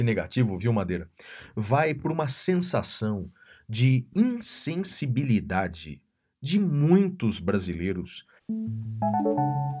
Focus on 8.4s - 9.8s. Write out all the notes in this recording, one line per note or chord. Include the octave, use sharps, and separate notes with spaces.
A3
A2
A2
G#3 E5 G#5
F#5 A5
D4
A4 C#5
C#3 F#5 A5
C#3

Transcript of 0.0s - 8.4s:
negativo, viu, Madeira, vai para uma sensação de insensibilidade de muitos brasileiros.